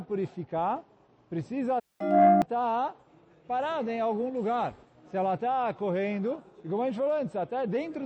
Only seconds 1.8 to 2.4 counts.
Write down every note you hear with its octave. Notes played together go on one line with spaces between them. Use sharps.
G3 D4 F4 D#5
F5
D#5